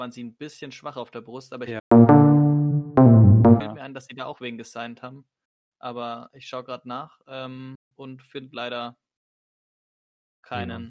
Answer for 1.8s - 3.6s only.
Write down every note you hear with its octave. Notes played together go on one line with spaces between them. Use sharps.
A#2
D3
C3
A#2
A2
G2
A2
A#2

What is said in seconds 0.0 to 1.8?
waren sie ein bisschen schwach auf der Brust, aber ich ja.